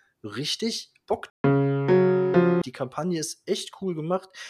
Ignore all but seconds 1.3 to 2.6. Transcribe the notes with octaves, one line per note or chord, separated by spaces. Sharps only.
C#3
F#3
F3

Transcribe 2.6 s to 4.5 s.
Die Kampagne ist echt cool gemacht,